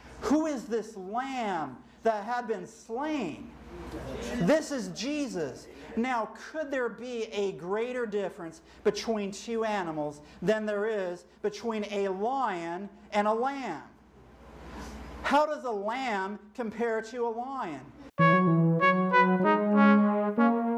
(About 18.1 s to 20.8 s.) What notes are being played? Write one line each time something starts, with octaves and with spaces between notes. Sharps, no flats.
E3 C#5
F#3
E3
F#3 C#5
B4
F#3
G#3 D#4
C#4
A#3 C#4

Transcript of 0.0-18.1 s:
Who is this lamb that had been slain? This is Jesus. Now, could there be a greater difference between two animals than there is between a lion and a lamb? How does a lamb compare to a lion?